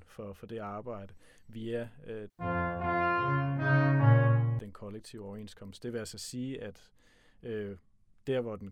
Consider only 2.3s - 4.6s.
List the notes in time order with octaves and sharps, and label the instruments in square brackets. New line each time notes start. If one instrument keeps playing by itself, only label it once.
[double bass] F2 [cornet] F4
[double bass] F2 [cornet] F4
[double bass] C#3
[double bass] C#3 [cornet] D#4
[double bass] A#2 [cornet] C#4